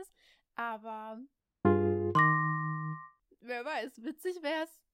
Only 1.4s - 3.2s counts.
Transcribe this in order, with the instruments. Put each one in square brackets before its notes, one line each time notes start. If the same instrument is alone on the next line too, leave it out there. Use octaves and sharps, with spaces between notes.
[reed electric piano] G2 F4 G#4
[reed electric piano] D#3 [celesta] C6 D6 A#6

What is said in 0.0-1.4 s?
ist. Aber